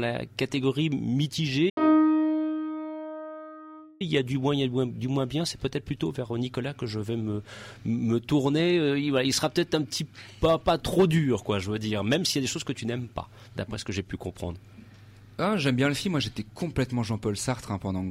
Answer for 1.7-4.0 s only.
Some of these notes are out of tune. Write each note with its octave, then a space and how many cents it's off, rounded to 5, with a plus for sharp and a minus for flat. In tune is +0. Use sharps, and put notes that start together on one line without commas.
D#4 +0 D#5 +0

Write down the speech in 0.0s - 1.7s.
la catégorie mitigée.